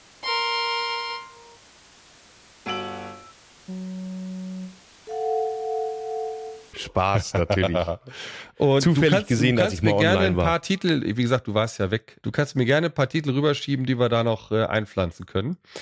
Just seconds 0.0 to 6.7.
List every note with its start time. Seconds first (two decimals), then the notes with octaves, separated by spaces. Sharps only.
0.24 A#4 C6
2.66 G1 F#4 E6 D7 F#7
3.68 F#3
5.07 A4 F5 F#5